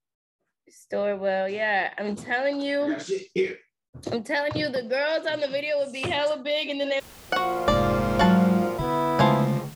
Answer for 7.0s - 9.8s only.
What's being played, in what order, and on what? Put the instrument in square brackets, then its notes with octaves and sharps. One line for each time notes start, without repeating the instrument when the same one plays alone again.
[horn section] A#2 F3 F4 [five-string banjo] F#4 F#5
[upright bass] F1 A#3 [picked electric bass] G#2 [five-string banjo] D5
[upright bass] F#3 G#3 [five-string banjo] F#4 F5 A5
[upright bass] D3 [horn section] B3 E4
[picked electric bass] C#3 G#3 A3 [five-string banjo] F3 F4 G#5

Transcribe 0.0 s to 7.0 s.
Store well. Yeah, I'm telling you. Got shit here. I'm telling you, the girls on the video would be hella big and then they